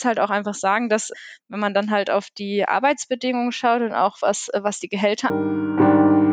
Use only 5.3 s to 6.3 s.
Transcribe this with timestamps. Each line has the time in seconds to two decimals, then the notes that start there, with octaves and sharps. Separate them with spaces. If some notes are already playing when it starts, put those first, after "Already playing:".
Already playing: G#2 D#3 G3 D4 A#4
5.77 G#2 D#3 G3 D4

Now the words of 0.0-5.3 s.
halt auch einfach sagen, dass wenn man dann halt auf die Arbeitsbedingungen schaut und auch was, was die Gehälter